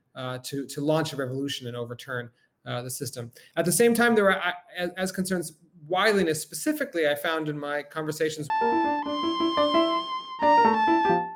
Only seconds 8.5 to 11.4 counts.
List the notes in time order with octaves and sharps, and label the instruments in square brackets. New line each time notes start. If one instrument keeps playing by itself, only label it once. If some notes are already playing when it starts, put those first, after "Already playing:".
Already playing: [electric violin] A5
[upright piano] A#3 A#4
E4
D4
[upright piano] D4 [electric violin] C6
[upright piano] E4
E4
D4 D5
E4 E5
[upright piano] D4 D5 [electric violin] A#5
[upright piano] A#4
A3 A4
[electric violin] A5
[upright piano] E4
G4
F3 F4